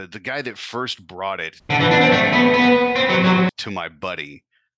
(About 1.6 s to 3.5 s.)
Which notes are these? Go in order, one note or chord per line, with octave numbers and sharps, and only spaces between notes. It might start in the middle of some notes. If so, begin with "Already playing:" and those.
D3
E3
D4
C4
A3
B3
B3
C4
F#3
F#3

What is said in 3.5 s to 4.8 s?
to my buddy